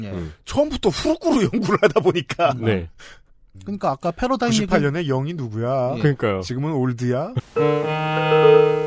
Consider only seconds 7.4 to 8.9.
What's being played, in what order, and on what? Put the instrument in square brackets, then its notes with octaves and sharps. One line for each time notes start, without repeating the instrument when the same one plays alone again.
[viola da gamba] D3 [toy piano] A#4
[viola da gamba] D#3
[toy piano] B4
A#4
A4
A#4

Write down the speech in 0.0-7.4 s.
예. 처음부터 후루꾸루 연구를 하다 보니까 네. 그러니까 아까 패러다임 얘기 98년에 영이 누구야? 예. 그러니까요. 지금은 올드야?